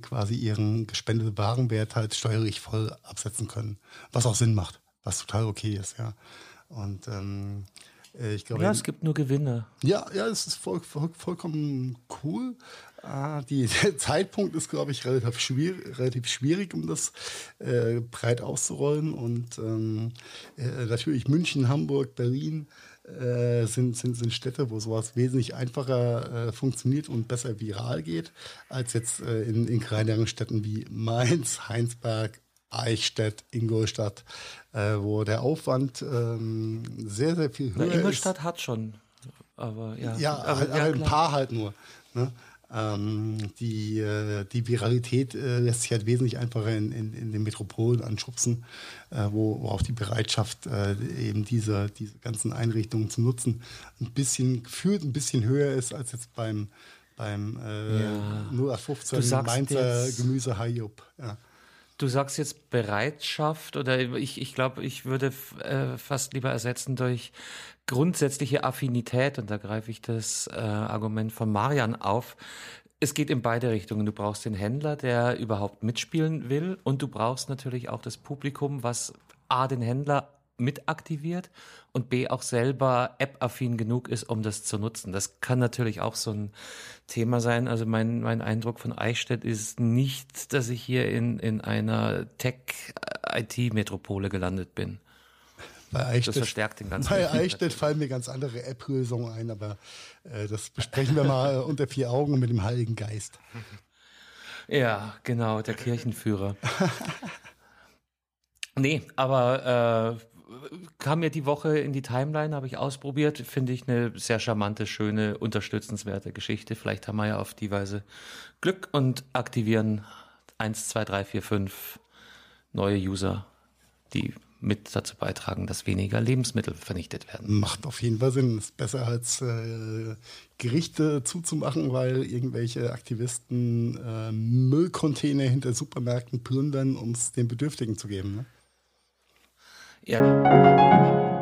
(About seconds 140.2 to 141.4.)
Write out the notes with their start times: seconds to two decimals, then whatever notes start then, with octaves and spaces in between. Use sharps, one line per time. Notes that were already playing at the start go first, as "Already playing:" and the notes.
Already playing: C#3 G#3 C#4
140.45 F#5
140.51 C#3 F#3 C#4 F5
140.64 F5
140.78 G#5
140.91 C#3 F3 G#3 F#5